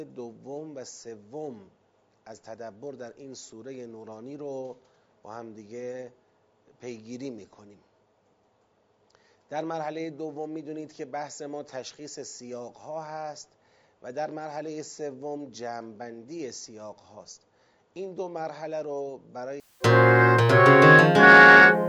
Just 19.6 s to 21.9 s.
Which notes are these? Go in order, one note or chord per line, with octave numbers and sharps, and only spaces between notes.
A#2 C#4 F#4 C5
A#2
C3 C4 F#4 C#5
C#3
D#3
F3
G#3 A#3 C#4 F#4 C#5 F#5